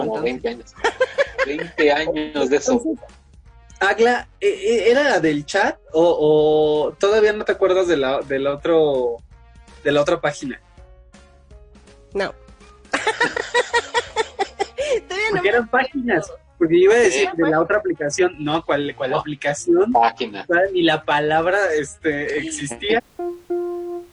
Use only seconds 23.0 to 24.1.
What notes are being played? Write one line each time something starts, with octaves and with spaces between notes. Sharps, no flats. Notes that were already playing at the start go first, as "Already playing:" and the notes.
F4
F4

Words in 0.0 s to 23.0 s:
como entonces. 20 años. 20 años de eso. Agla, ¿e- e- ¿era la del chat o, o todavía no te acuerdas de la, del otro, de la otra página? No. Todavía no Porque eran páginas. Porque iba a decir de la otra aplicación, no, ¿cuál, cuál aplicación? Máquina. Ni la palabra este, existía.